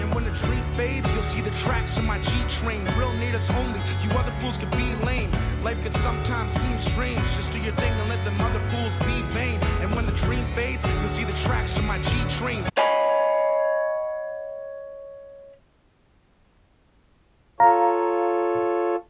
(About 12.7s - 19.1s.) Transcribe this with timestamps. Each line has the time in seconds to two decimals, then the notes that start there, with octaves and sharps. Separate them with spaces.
12.78 C#5 D#5 F5 F#5 G#5 B5
17.60 F4 A4 C#5 F5 A#5